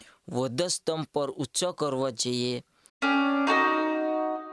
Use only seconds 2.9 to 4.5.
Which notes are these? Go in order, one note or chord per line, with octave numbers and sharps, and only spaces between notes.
C#4 D4 G5
D#4 F#4 A4 D#5